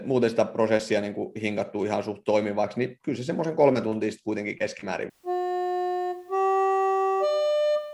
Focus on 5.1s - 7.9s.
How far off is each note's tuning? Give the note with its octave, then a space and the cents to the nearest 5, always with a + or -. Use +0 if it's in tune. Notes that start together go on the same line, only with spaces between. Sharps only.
F#4 -45
G4 -30
D5 +30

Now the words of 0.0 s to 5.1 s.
muuten sitä prosessia niin kuin hinkattu ihan suht toimivaksi, niin kyllä se semmoisen kolme tuntia sitten kuitenkin keskimäärin